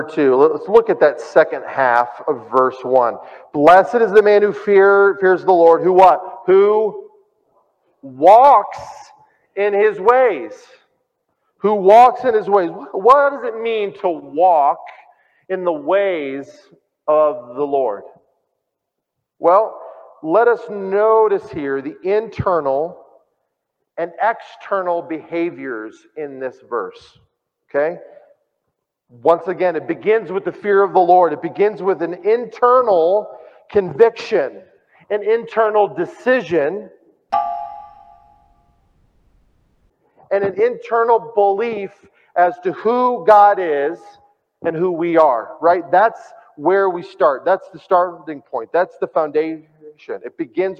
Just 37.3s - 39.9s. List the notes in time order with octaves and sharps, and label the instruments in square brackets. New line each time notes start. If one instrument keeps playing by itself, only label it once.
[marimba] F5 G5 G#5 D6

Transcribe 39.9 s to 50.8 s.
and an internal belief as to who God is and who we are, right? That's where we start. That's the starting point. That's the foundation. It begins